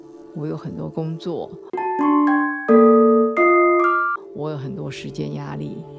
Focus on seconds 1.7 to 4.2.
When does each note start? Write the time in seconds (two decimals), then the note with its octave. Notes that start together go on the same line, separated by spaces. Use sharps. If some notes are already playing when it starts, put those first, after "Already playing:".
1.73 F#4 A5
1.99 D4 C6 C#6
2.27 G5 G#6
2.68 A#3 A4 D5 D#6
3.37 F4 D#5 D#6 C7
3.80 D6 F6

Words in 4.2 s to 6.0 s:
我有很多时间压力，